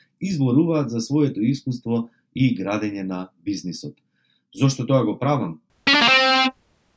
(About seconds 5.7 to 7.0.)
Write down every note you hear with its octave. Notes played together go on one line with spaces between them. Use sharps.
C#4
D4
A#3
C4